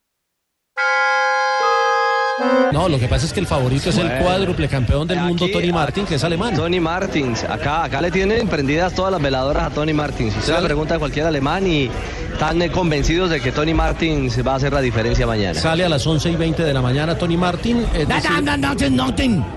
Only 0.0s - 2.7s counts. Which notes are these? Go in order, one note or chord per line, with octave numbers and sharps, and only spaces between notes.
C5 G#5 F6 B6 C#7
A#4 D#6
B3 C4 C5 C#5